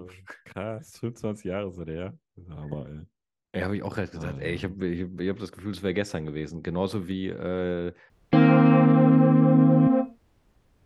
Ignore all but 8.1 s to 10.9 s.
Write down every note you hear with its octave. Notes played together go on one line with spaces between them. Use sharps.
D#3 A#3 C4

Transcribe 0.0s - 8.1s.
was. Krass, 25 Jahre ist er her. Hammer, ey. Ja, habe ich auch gerade gesagt. Ey, ich habe ich, hab- ich hab das Gefühl, es wäre gestern gewesen. Genauso wie äh,